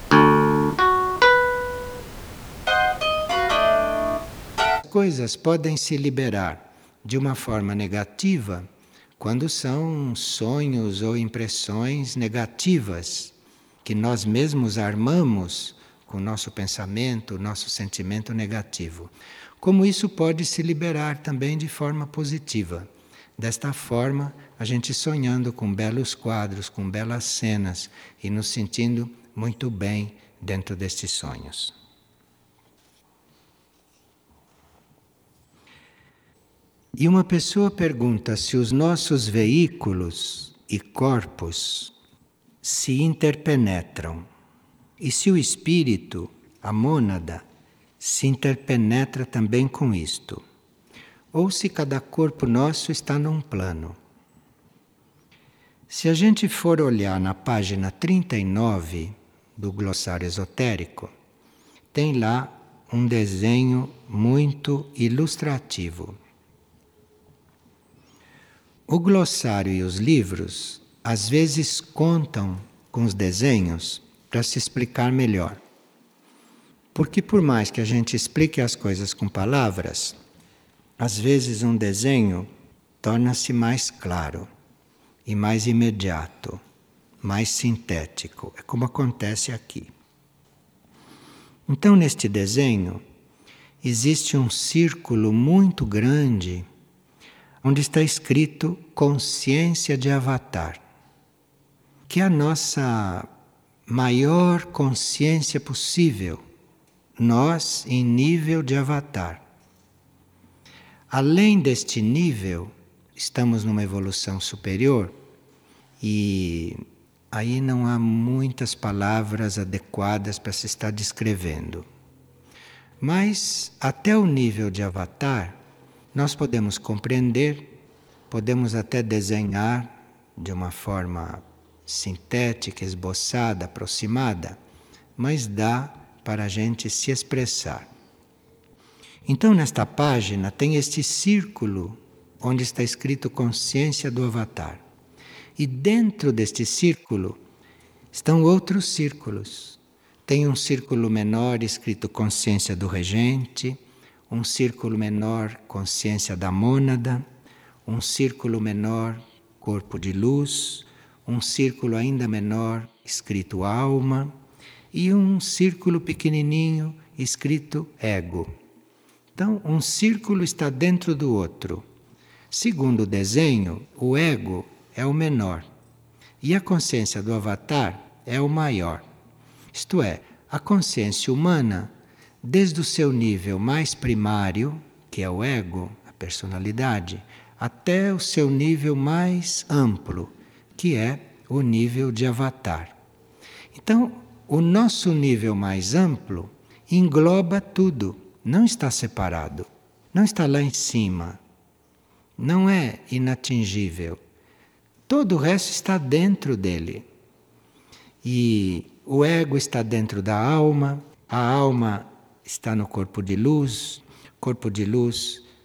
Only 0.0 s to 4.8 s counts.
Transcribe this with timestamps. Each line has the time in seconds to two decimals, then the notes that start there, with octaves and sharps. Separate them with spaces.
0.11 D2
0.79 F#4
1.22 B4
2.67 C5 D#5 F#5 C6
3.01 D#5
3.29 F#4 B4 F5
3.49 A3 D4 E4 D#5
4.58 A4 A#4 E5 F#5